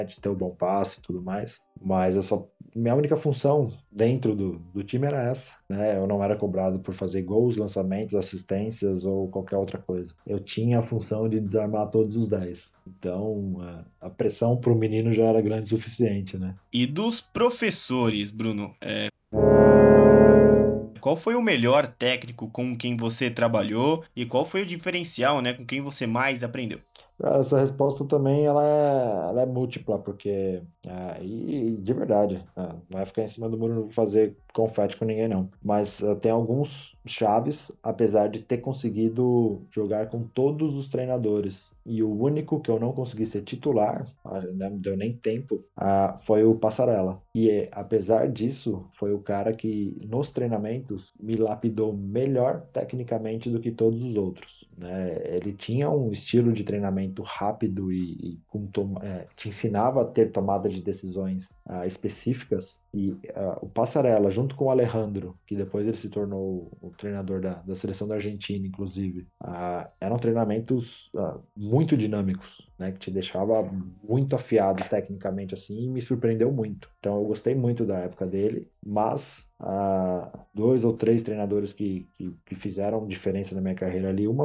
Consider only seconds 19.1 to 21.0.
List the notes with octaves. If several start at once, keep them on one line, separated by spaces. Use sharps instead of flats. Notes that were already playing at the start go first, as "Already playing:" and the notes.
D2 A2 C3 G#3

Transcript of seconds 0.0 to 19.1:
De ter o bom passe e tudo mais. Mas eu só. Minha única função dentro do, do time era essa, né? Eu não era cobrado por fazer gols, lançamentos, assistências ou qualquer outra coisa. Eu tinha a função de desarmar todos os 10. Então, a, a pressão pro menino já era grande o suficiente, né? E dos professores, Bruno, é,